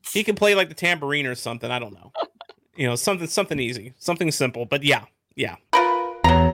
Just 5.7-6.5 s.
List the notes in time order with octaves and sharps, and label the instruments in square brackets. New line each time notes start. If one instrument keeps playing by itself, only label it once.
[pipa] F4 A#4 B4
[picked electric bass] E2 [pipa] F#3 A#5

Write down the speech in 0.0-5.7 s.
He can play like the tambourine or something. I don't know. you know, something something easy, something simple. But yeah, yeah.